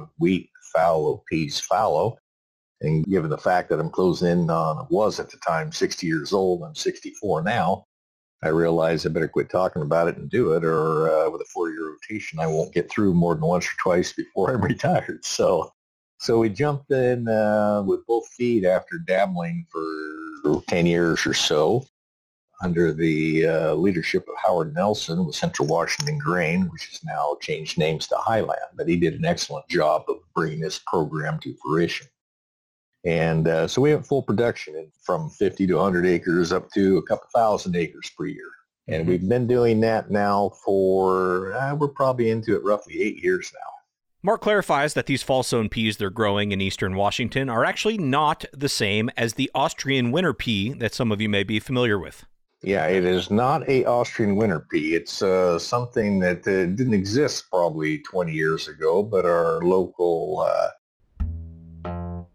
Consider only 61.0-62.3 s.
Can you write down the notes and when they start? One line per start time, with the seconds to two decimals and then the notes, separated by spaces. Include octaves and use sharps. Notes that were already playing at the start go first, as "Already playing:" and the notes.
61.20 E2
61.84 F2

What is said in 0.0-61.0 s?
with wheat, fallow, peas, fallow. And given the fact that I'm closing in on, was at the time 60 years old, I'm 64 now, I realize I better quit talking about it and do it, or uh, with a four-year rotation, I won't get through more than once or twice before I'm retired. So so we jumped in uh, with both feet after dabbling for 10 years or so under the uh, leadership of Howard Nelson with Central Washington Grain, which has now changed names to Highline. But he did an excellent job of bringing this program to fruition. And uh, so we have full production from 50 to 100 acres up to a couple thousand acres per year. And mm-hmm. we've been doing that now for, uh, we're probably into it roughly eight years now. Mark clarifies that these fall sown peas they're growing in eastern Washington are actually not the same as the Austrian winter pea that some of you may be familiar with. Yeah, it is not a Austrian winter pea. It's uh, something that uh, didn't exist probably 20 years ago, but our local uh,